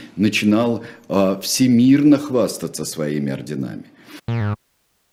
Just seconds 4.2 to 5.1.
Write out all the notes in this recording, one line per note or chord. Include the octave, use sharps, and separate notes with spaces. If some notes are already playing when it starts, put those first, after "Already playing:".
A#2
G#2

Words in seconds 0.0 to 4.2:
начинал а, всемирно хвастаться своими орденами.